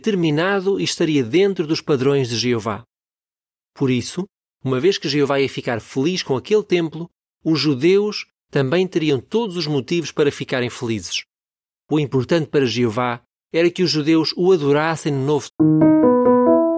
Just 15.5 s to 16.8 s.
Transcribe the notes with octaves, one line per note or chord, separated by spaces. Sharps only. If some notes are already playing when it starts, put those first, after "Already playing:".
D#3
D#4
B3
B3
E4